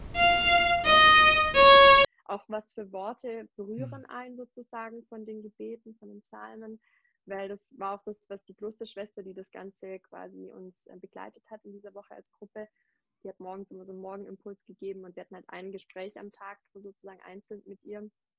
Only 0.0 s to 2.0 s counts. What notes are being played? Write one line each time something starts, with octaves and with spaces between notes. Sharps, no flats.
F5
D#5
C#5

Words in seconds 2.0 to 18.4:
auch was für Worte berühren mhm. einen sozusagen von den Gebeten, von den Psalmen, weil das war auch das, was die Klosterschwester, die das Ganze quasi uns äh, begleitet hat in dieser Woche als Gruppe, die hat morgens immer so einen Morgenimpuls gegeben und wir hatten halt ein Gespräch am Tag sozusagen einzeln mit ihr,